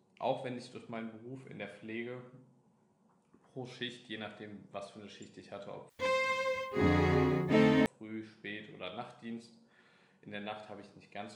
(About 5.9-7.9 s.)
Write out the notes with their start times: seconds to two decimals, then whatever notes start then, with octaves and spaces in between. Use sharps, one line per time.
6.01 C5
6.74 F2 D3 F#4 G#4
7.48 D3 A3 C4 D#4 A4